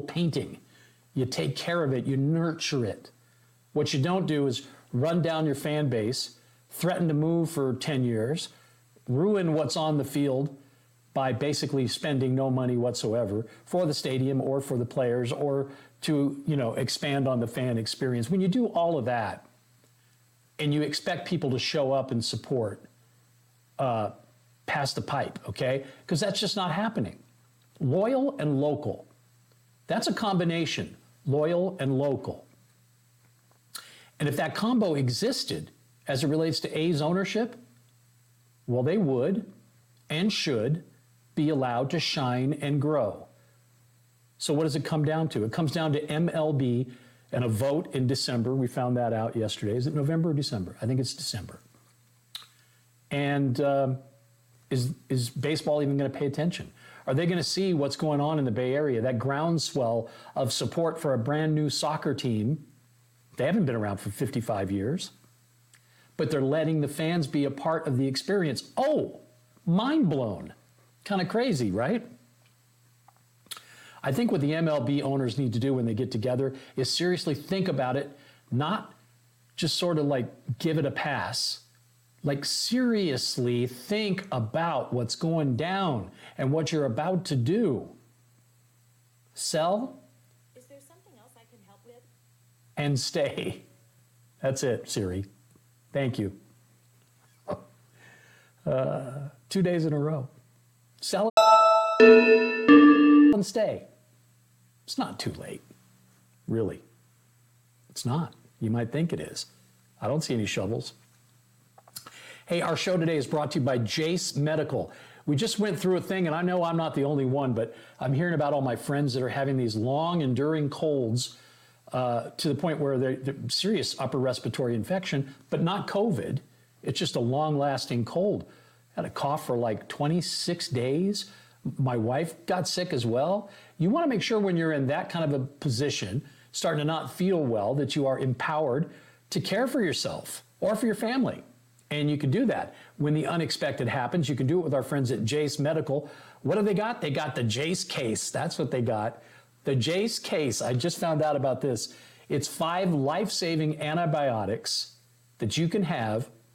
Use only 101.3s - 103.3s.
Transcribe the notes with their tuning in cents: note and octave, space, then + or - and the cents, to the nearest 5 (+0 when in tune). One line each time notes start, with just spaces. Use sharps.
E5 +0 A5 +0 E6 +0
B3 -35 A4 +10
D4 +0 A#4 +0